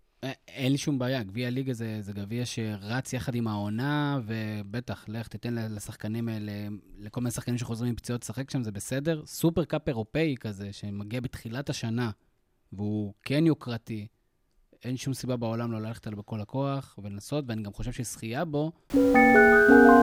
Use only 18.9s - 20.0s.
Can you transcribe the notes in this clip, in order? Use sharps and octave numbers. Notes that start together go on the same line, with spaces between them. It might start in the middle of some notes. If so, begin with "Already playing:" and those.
C#4 B4
A#3 G5 D#6 A6 C#7
G#4 E5 F#6
G#4 D#6 F#6 G6
B3 C#4 A#4 F#5 G#5 G6
F5 C6